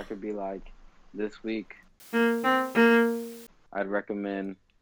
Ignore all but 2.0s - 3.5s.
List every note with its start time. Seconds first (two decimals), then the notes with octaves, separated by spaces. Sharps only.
2.13 A#3
2.44 C4
2.75 A#3